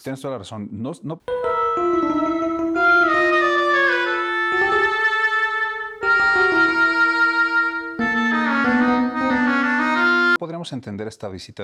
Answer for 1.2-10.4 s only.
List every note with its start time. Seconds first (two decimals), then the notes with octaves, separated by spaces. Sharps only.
1.28 B4
1.44 A#4 E5
1.77 F4
1.93 E4
2.03 D4
2.10 D#4
2.26 E4
2.42 E4
2.59 E4
2.75 F#4 F5
2.88 F4
3.01 E4 E5
3.08 D#5
3.14 F4
3.32 D#5
3.41 D5
3.57 D5
3.74 C#5
3.90 B4
4.06 A4
4.52 F#4
4.61 G4
4.72 G#4
6.03 G4 A#4
6.20 G4
6.36 F#4
6.52 E4
6.68 E4
7.99 A#3 A4
8.16 A4
8.32 D#4
8.48 C#4
8.64 B3 D4
8.81 D#4
8.88 B3
8.98 C4
9.14 D#4
9.21 C4
9.30 B3 D4
9.47 C#4
9.63 D4
9.79 D#4
9.96 F4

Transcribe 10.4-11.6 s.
podríamos entender esta visita